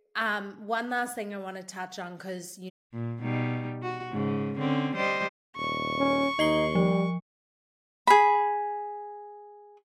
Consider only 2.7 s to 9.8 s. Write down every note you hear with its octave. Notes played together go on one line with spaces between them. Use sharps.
A#2
B2 G3 D#4
F#4
G#2 C#3
D3 C4 C#4
G3 C5 D#5
D#1 C#6
C#4
D#2 D#4 D#5 C7 G7
F3 G3
G#4 B5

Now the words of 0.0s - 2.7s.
um, one last thing I want to touch on because you